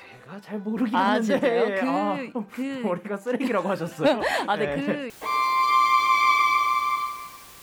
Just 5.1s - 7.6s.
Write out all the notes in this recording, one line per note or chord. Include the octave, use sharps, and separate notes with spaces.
C6 D6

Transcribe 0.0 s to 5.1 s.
제가 잘 모르긴 아, 하는데? 그- 아, 그- 머리가 쓰레기라고 하셨어요. 아, 네, 네.